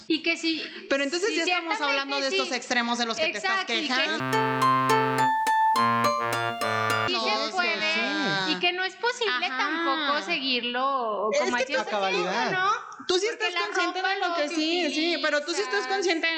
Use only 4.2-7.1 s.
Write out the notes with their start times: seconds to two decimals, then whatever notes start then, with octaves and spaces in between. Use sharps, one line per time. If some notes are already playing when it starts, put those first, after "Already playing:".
Already playing: C3
4.33 A4
4.62 C6
4.89 A4
5.18 A5
5.47 A5
5.76 A#2 C6
6.04 D5
6.19 A#2
6.33 F5
6.61 A2 D5
6.90 F5